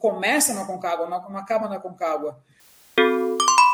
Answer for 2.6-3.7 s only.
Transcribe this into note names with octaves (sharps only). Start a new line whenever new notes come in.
C4 F#4 A4
D6
C6
B5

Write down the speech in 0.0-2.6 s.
começa na Concagua, não acaba na Concagua,